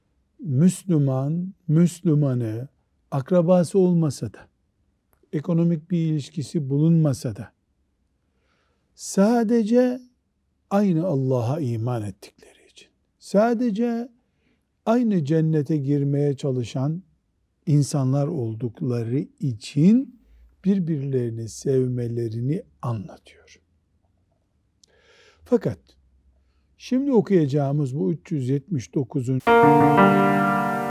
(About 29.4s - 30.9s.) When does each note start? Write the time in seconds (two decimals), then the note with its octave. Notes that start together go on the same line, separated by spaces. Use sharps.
29.47 A#3
29.63 D3
29.80 D3
29.97 G3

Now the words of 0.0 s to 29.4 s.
Müslüman, Müslümanı akrabası olmasa da, ekonomik bir ilişkisi bulunmasa da, sadece aynı Allah'a iman ettikleri için, sadece aynı cennete girmeye çalışan insanlar oldukları için birbirlerini sevmelerini anlatıyor. Fakat Şimdi okuyacağımız bu 379.